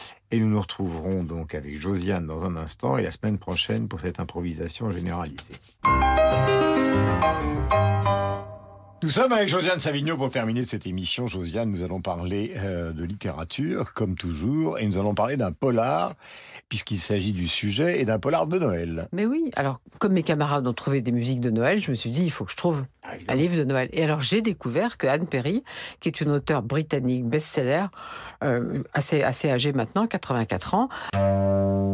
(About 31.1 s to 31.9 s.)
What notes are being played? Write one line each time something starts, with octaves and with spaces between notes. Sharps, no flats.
G2